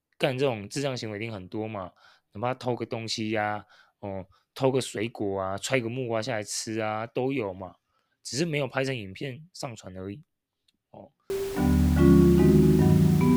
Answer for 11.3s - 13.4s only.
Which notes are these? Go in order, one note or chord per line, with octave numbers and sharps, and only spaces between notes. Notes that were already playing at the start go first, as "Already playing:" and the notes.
Already playing: G4
D#2 D3 F#3 B3 D4
D3 F3 G#3 C#4 F4
D#3 G#3 C4 D#4 F#4
G2 D#3 F#3
B3 G4